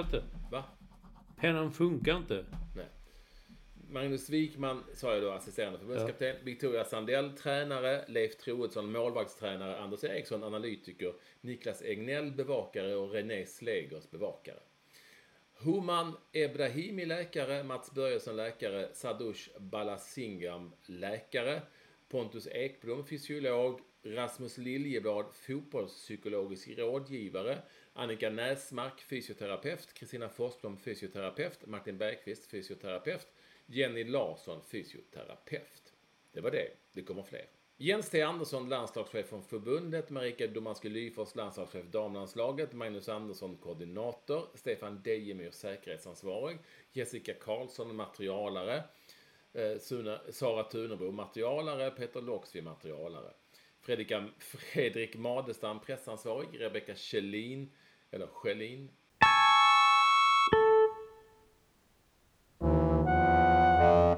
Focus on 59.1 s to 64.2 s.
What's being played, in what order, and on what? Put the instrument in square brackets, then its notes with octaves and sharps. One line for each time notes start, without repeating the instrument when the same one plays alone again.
[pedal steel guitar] G#5 A5 [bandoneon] C#6 E6
[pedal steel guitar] A4
[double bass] D#2 [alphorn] E3
[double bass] E2 [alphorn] F3 [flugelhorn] F#5
[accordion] F2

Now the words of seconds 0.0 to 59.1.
inte. Va? Pennan funkar inte. Nej. Magnus Wikman sa jag då, assisterande förbundskapten. Victoria Sandell, tränare. Leif Troedsson, målvaktstränare. Anders Eriksson, analytiker. Niklas Egnell, bevakare. Och René Slegers, bevakare. Human Ebrahimi, läkare. Mats Börjesson, läkare. Sadush Balasingham, läkare. Pontus Ekblom, fysiolog. Rasmus Liljeblad, fotbollspsykologisk rådgivare. Annika Näsmark, fysioterapeut. Kristina Forsblom, fysioterapeut. Martin Bergqvist, fysioterapeut. Jenny Larsson, fysioterapeut. Det var det. Det kommer fler. Jens T Andersson, landslagschef från förbundet. Marika Domanski Lyfors, landslagschef damlandslaget. Magnus Andersson, koordinator. Stefan Dejemyr, säkerhetsansvarig. Jessica Karlsson, materialare. Eh, Suna, Sara Tunebro, materialare. Peter Loxvi, materialare. Fredrika, Fredrik Madestam, pressansvarig. Rebecka Kjellin, eller Schelin.